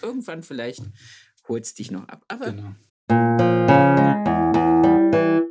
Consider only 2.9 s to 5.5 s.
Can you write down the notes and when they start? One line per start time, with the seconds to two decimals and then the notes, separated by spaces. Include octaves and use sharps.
3.10 A#2
3.39 F3
3.68 C#3
3.97 G#3
4.26 E2
4.54 E2
4.84 G3
5.13 E3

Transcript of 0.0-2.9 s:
Irgendwann vielleicht holst dich noch ab. Aber genau.